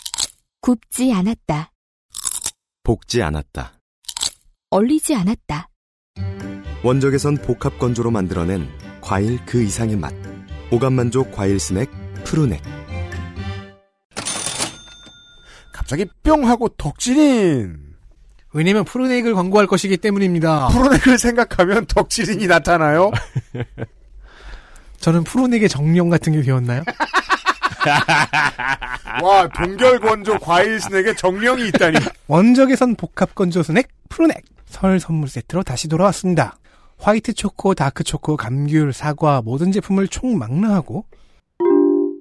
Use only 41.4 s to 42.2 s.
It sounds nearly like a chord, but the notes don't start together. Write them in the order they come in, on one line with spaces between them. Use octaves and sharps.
F4 G4 D4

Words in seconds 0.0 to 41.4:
굽지 않았다 볶지 않았다. 얼리지 않았다 원적에선 복합 건조로 만들어낸 과일 그 이상의 맛. 오감 만족 과일 스낵 푸르넥. 갑자기 뿅 하고 덕질인 왜냐면 푸르넥을 광고할 것이기 때문입니다. 푸르넥을 생각하면 덕질인이 나타나요. 저는 푸르넥의 정령 같은 게 배웠나요? 와 동결 건조 과일 스낵에 정령이 있다니. 원적외선 복합 건조 스낵 푸르넥 설 선물 세트로 다시 돌아왔습니다. 화이트 초코, 다크 초코, 감귤, 사과 모든 제품을 총 망라하고